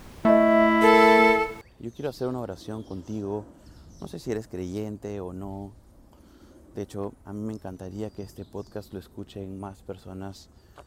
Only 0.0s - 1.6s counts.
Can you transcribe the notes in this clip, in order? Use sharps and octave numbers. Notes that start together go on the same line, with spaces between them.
A3 E4 D#5 E5
A4 A#4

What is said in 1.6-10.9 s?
yo quiero hacer una oración contigo. No sé si eres creyente o no. De hecho, a mí me encantaría que este podcast lo escuchen más personas